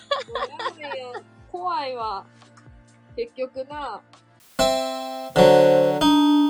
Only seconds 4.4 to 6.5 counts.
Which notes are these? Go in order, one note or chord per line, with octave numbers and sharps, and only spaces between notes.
C4 E5
D3 F#3 C5
D4 D#4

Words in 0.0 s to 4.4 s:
うやん。怖いわ。結局な、